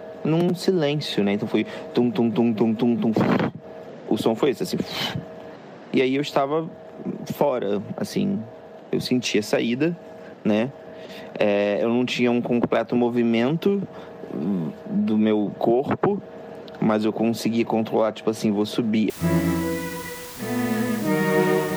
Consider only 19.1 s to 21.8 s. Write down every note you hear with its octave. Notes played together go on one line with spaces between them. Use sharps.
F2 E3 F3 C#4 E4
B4
A#2 A3 B3
D#3 F#3 G3 D#4 F#4 A#4